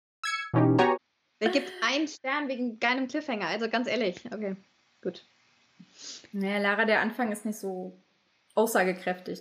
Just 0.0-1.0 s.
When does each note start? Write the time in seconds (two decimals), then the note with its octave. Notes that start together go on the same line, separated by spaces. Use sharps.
0.23 E6 G#6 C#7
0.54 B2 E3 C#4 D#4 G4
0.78 B3 F#4 G4 C#5 G#5 A#5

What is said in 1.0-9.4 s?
Wer gibt einen Stern wegen keinem Cliffhanger? Also ganz ehrlich. Okay, gut. Naja, Lara, der Anfang ist nicht so aussagekräftig,